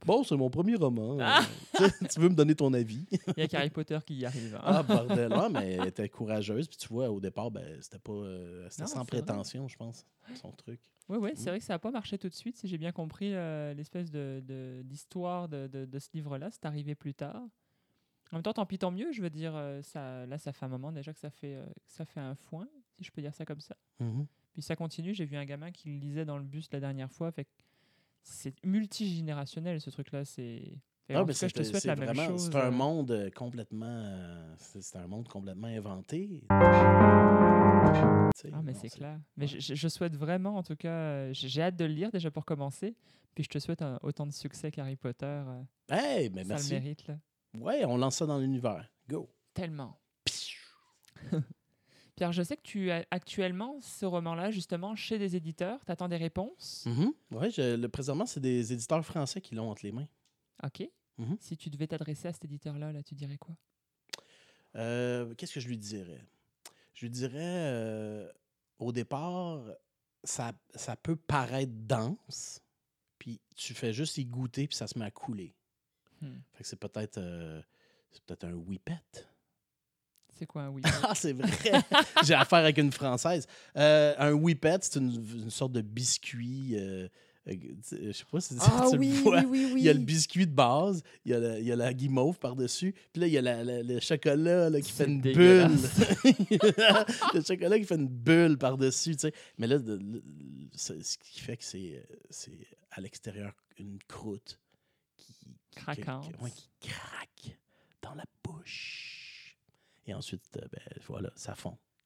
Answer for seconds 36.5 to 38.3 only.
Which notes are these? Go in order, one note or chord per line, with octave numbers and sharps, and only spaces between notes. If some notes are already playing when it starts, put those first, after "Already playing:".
Already playing: G2
F3 C5
G2
G#3
G2
F3
G2
D#3
G#2